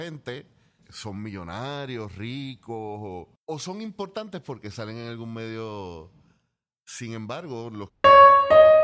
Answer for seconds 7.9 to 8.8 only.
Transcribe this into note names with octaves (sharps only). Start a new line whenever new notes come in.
C#5
D#5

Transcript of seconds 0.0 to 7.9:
gente son millonarios, ricos o son importantes porque salen en algún medio. Sin embargo, los